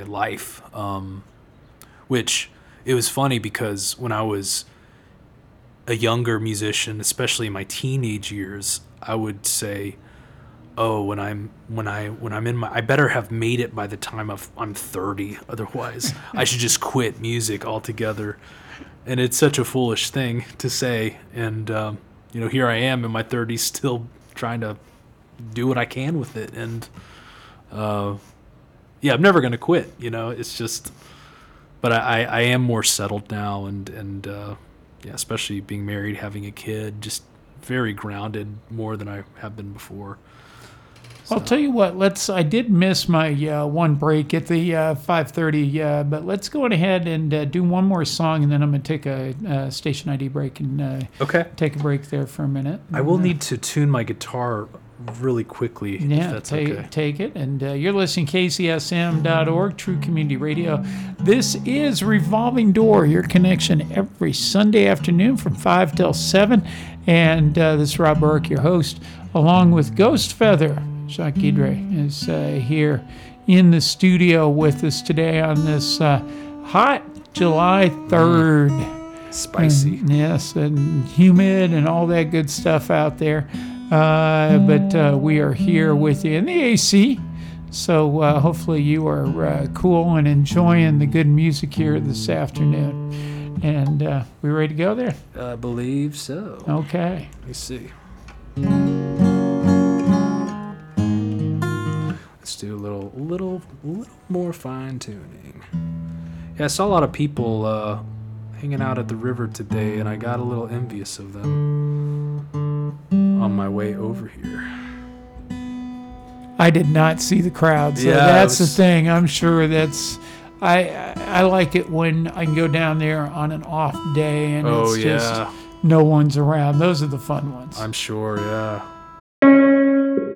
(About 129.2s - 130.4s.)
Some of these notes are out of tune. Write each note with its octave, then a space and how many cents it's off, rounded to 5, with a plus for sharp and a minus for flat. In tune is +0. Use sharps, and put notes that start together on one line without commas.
C#4 -20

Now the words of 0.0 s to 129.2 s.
life. Um, which it was funny because when I was a younger musician, especially in my teenage years, I would say, "Oh, when I'm when I when I'm in my I better have made it by the time of I'm 30. Otherwise, I should just quit music altogether." And it's such a foolish thing to say. And um, you know, here I am in my 30s, still trying to do what I can with it. And uh, yeah, I'm never gonna quit. You know, it's just. But I, I, I am more settled now, and and uh, yeah, especially being married, having a kid, just very grounded more than I have been before. I'll tell you what. Let's. I did miss my uh, one break at the uh, five thirty, uh, but let's go ahead and uh, do one more song, and then I'm gonna take a, uh station ID break and uh, Okay. take a break there for a minute. I will uh, need to tune my guitar really quickly. if Yeah, that's take, okay. take it. And uh, you're listening to KZSM.org, True Community Radio. This is Revolving Door, your connection every Sunday afternoon from 5 till 7. And uh, this is Rob Burke, your host, along with Ghost Feather. Jacques Guidry is uh, here in the studio with us today on this uh, hot July 3rd. Spicy. And, yes, and humid and all that good stuff out there. Uh, but uh, we are here with you in the AC. So uh, hopefully you are uh, cool and enjoying the good music here this afternoon. And uh, we ready to go there? I believe so. Okay. Let me see. Do a little, little, little more fine tuning. Yeah, I saw a lot of people uh, hanging out at the river today, and I got a little envious of them on my way over here. I did not see the crowd, so Yeah, that's was- the thing. I'm sure that's. I I I like it when I can go down there on an off day and Oh it's yeah, just no one's around. Those are the fun ones. I'm sure. Yeah,